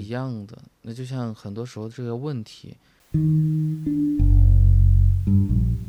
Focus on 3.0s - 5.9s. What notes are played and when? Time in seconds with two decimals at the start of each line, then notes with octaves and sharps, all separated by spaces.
3.14 D#3
3.86 D4
4.19 F#1
5.27 G2
5.49 A#1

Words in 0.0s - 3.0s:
一样的，那就像很多时候这个问题，